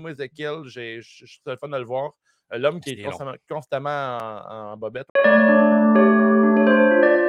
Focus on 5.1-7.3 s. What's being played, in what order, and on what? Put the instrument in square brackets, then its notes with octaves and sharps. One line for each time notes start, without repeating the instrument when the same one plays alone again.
[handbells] C#5
A3 D5
D4
A3
G4 C#5
A3
D4
C#5
D4 C5
F4
D5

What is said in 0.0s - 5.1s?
Moi, Ezekiel, j'ai- je je suis le fun de le voir. Euh, L'homme qui est C'est constamment, constamment en, en bobette.